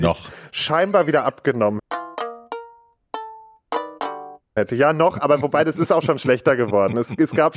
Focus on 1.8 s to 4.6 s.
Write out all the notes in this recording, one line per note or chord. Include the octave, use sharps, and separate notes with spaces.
E3 F4
A#3 D#5
A#4
A4
D#3 B4 D5
D3 G3 F#4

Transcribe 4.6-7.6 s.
hätte. Ja, noch, aber wobei das ist auch schon schlechter geworden. Es, es gab